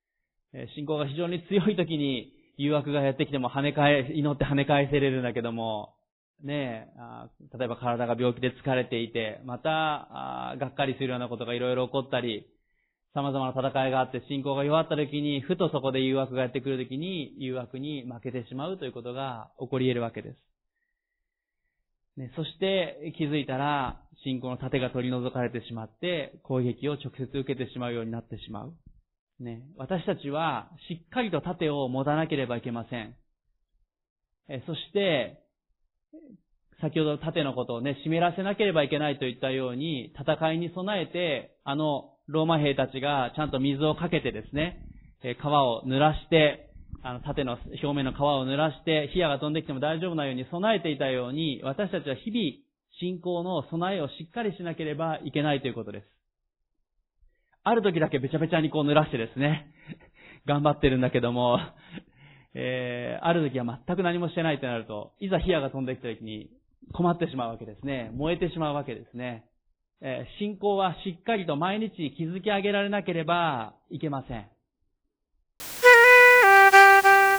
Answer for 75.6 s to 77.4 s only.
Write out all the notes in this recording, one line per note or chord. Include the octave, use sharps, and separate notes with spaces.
B4
A#4
B4
G4
G4
G4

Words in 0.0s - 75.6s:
え信仰が非常に強い時に誘惑がやってきても跳ね返、祈って跳ね返せれるんだけども、ねえ、例えば体が病気で疲れていて、また、がっかりするようなことがいろいろ起こったり、様々な戦いがあって信仰が弱った時に、ふとそこで誘惑がやってくる時に、誘惑に負けてしまうということが起こり得るわけです。ね、そして気づいたら、信仰の盾が取り除かれてしまって、攻撃を直接受けてしまうようになってしまう。ね、私たちはしっかりと盾を持たなければいけません。えそして、先ほど盾のことをね、湿らせなければいけないといったように、戦いに備えて、あの、ローマ兵たちがちゃんと水をかけてですね、川を濡らして、あの、盾の表面の皮を濡らして、火矢が飛んできても大丈夫なように備えていたように、私たちは日々、信仰の備えをしっかりしなければいけないということです。ある時だけべちゃべちゃにこう濡らしてですね、頑張ってるんだけども、えー、ある時は全く何もしてないとなると、いざ火矢が飛んできた時に困ってしまうわけですね。燃えてしまうわけですね。えー、信仰はしっかりと毎日築き上げられなければいけません。